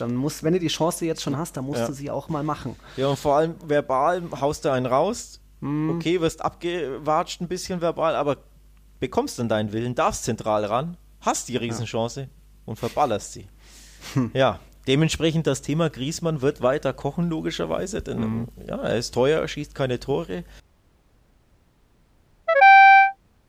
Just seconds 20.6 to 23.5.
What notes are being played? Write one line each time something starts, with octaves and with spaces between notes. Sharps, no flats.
E5
C#5
G5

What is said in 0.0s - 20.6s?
Dann musst, wenn du die Chance jetzt schon hast, dann musst ja. du sie auch mal machen. Ja, und vor allem verbal haust du einen raus. Hm. Okay, wirst abgewatscht ein bisschen verbal, aber bekommst dann deinen Willen, darfst zentral ran, hast die Riesenchance ja. und verballerst sie. Hm. Ja, dementsprechend das Thema Griesmann wird weiter kochen, logischerweise, denn mhm. ja, er ist teuer, schießt keine Tore